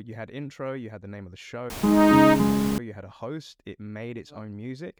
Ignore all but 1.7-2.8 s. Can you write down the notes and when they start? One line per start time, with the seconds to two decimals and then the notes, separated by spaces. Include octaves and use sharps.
1.83 G#3 D#4
2.11 C#3
2.39 G#3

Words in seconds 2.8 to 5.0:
you had a host. It made its own music